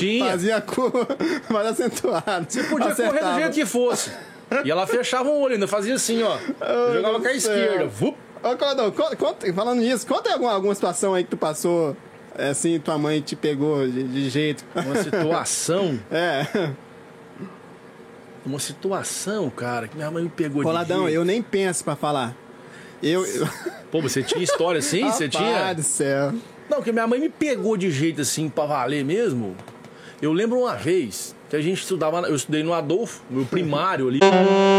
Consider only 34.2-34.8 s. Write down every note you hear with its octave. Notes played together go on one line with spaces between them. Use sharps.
G3
F#3
G3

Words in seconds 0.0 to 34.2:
Tinha. Fazia a curva mais acentuada. Você podia correr do jeito que fosse. E ela fechava o olho, ainda fazia assim, ó. Oh, jogava com a esquerda. Vup. Ô, Claudão, conta, falando nisso, conta alguma, alguma situação aí que tu passou, é, assim, tua mãe te pegou de, de jeito. Uma situação. É, Uma situação, cara, que minha mãe me pegou de Coladão, jeito. eu nem penso pra falar. Eu. Pô, você tinha história assim? você Rapaz tinha? do céu. Não, que minha mãe me pegou de jeito assim pra valer mesmo. Eu lembro uma vez que a gente estudava, eu estudei no Adolfo, meu primário ali,